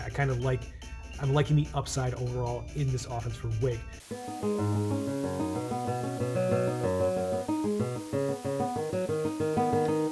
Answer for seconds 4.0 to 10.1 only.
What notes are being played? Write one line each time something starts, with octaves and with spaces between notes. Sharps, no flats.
B3
D#4
G#3
G#2
G#3
C#4
C#3
F#2
D#4
B2
B3
B2
C#4
B2
F#3
B2
D#4
F#2
F#3
F#2
B3
D#4
G#3
B2
D#4
C#3
B3
C#3
B3
D#3
F#3
D#3
D#4
D#3
B3
D#3
D#4